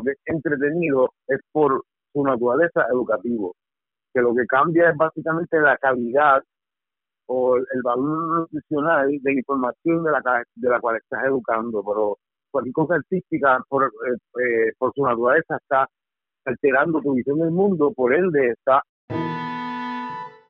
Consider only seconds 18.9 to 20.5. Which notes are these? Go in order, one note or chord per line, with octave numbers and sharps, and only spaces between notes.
B2 D#3 E3 B3 A4 B4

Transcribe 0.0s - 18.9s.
que es entretenido es por su naturaleza educativo. Que lo que cambia es básicamente la calidad o el valor nutricional de información de la, de la cual estás educando, pero cualquier cosa artística por, eh, eh, por su naturaleza está alterando tu visión del mundo, por ende está